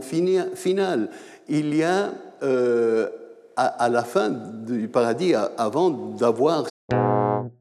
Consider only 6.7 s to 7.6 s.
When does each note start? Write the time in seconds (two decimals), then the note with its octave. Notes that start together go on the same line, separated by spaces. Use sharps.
6.91 G#2 B2